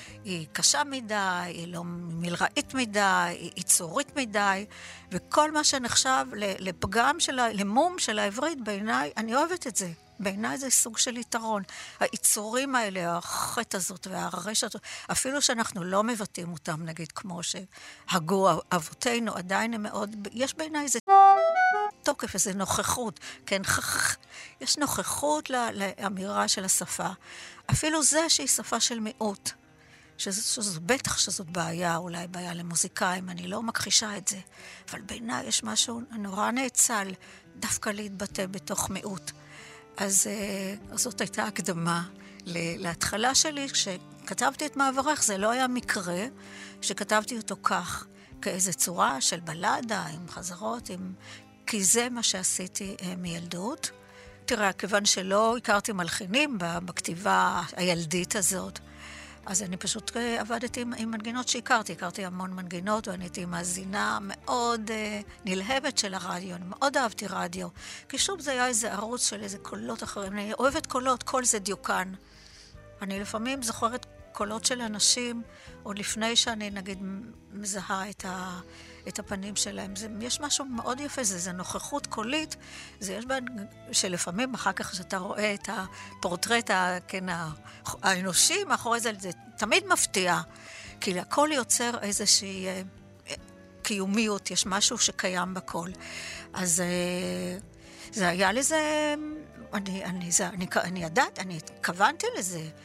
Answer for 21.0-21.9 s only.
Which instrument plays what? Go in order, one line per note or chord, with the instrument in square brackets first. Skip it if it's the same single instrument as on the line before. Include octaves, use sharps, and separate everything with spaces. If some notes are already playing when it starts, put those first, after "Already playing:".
[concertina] G4
E5
F#5
G#4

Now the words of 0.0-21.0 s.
היא קשה מדי, היא לא מלראית מדי, היא ייצורית מדי, וכל מה שנחשב לפגם של, למום של העברית, בעיניי, אני אוהבת את זה. בעיניי זה סוג של יתרון. היצורים האלה, החטא הזאת והרשת, אפילו שאנחנו לא מבטאים אותם, נגיד, כמו שהגו אבותינו, עדיין הם מאוד, יש בעיניי איזה